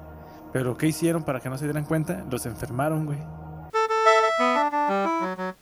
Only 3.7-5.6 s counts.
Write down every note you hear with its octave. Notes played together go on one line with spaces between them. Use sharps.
A4
A4
E5
E5
B3
D4
D4
G3
E4
F#3
F#3